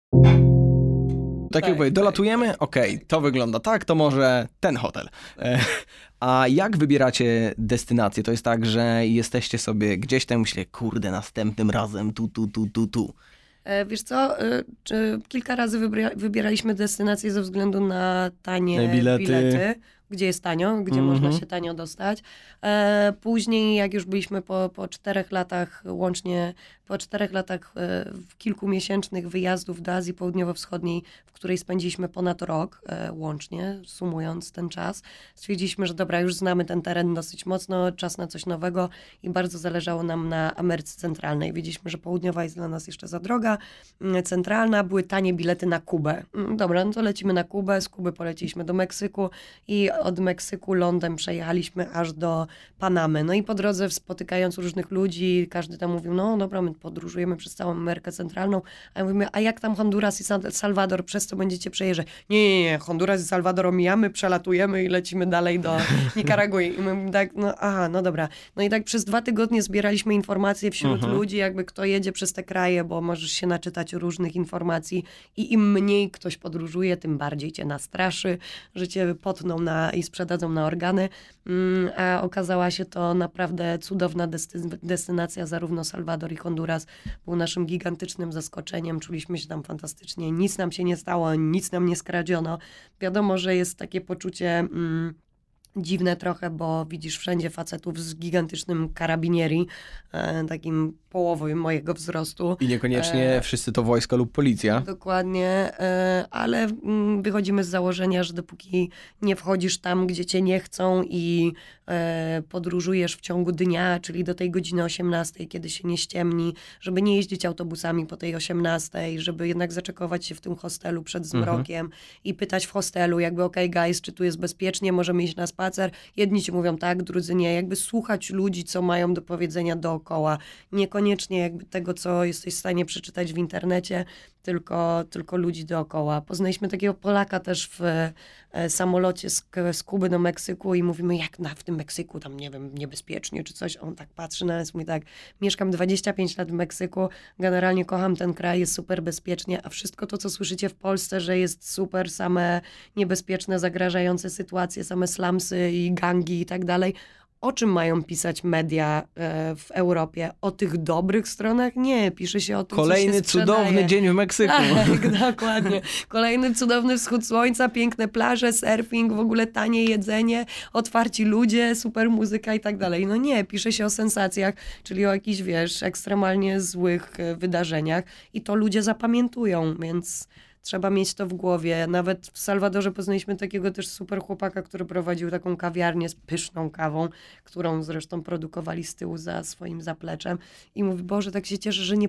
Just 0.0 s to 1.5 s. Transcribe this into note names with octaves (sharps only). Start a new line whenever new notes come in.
C2 C3 F3